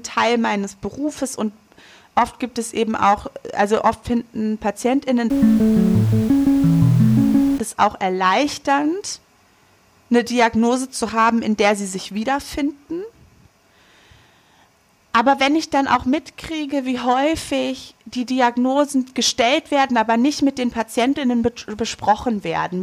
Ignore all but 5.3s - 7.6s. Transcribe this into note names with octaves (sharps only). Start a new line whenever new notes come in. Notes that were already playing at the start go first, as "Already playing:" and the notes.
Already playing: C#4
A3
A3
F#3
A2
A3
C#4
C#4
E3
B2
A3
C#4
C#4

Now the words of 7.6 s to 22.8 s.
das auch erleichternd, eine Diagnose zu haben, in der sie sich wiederfinden. Aber wenn ich dann auch mitkriege, wie häufig die Diagnosen gestellt werden, aber nicht mit den Patientinnen be besprochen werden,